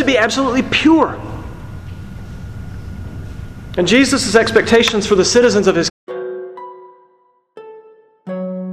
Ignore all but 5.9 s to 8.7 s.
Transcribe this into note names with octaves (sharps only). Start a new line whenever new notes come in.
F#4 B4 C5 F5
B5
A4
F#3 C#5